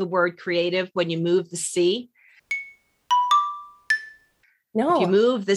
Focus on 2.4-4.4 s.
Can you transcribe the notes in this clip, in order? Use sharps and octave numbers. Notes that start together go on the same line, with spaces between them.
C#7
B5
D6
A6